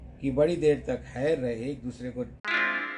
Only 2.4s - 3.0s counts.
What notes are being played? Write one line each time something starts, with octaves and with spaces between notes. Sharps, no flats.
G#3 C4 D4 E4 F4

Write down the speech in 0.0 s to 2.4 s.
कि बड़ी देर तक हैर रहे, एक दूसरे को